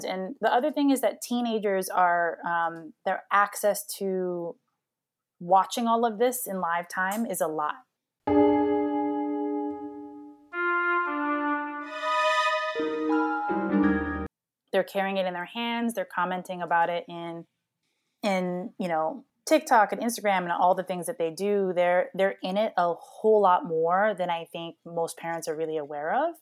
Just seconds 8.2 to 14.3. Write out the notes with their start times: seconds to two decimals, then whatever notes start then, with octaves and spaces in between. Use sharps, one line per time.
8.27 D4 G#4
10.52 F4
11.06 D4
11.80 D#5 B5 D#6 A6
12.75 D#4 A#4
13.09 G#5 B5 E6 F6
13.48 G3 D#4 E4 F#4 C5 D5
13.69 G3 G#3 D4 A#4
13.83 D#2 A#4 G5 D#6 G#6 A#6